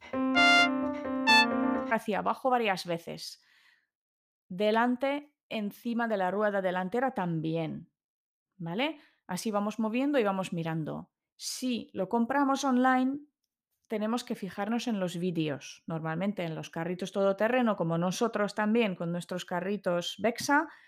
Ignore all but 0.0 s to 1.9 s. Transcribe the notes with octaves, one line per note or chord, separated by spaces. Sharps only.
C4
D4 F5
C4
D4
C4
A#3 A5
C4
D4
C4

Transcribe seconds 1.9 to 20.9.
hacia abajo varias veces. Delante, encima de la rueda delantera también. ¿Vale? Así vamos moviendo y vamos mirando. Si lo compramos online, tenemos que fijarnos en los vídeos. Normalmente en los carritos todoterreno, como nosotros también con nuestros carritos Bexa,